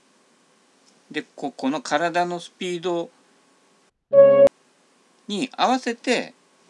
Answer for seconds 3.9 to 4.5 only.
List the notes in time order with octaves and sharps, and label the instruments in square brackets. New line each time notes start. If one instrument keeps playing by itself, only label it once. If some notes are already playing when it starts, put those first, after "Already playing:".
[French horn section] C#3 G#3 C4 C#5